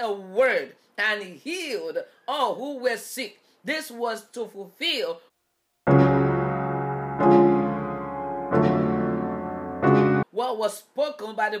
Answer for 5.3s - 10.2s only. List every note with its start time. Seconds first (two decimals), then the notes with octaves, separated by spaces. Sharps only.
5.87 C#2 C#3 F#3 C#4 G#4
7.19 D3 F3 G#3 C#4 G#4
8.51 F2 D3 F#3 A3
9.83 C#3 G#3 D4 F#4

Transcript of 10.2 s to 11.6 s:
what was spoken by the